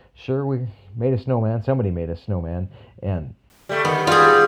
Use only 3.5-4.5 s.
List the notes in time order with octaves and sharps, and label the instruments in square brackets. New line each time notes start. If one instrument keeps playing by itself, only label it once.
[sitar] G3 A3
[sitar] D#3 [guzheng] B3
[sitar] G3 [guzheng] F4 G#4